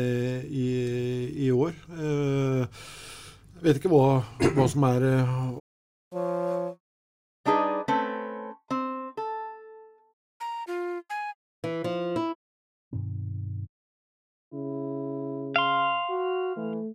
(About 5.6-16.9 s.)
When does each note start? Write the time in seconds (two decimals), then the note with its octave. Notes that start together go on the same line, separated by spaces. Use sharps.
6.13 F3 C#5
7.45 G3 D4 D#4 G#4 B4
7.88 A3 C4 C#4 B4
8.71 C4
9.17 A4
10.40 A#5
10.67 F4
11.10 G#5
11.64 E3
11.84 F3
12.16 E4
12.93 G2 B2 D#3 C4
14.53 C#3 E4
15.56 F5 C6
16.09 F#4
16.56 E3 A3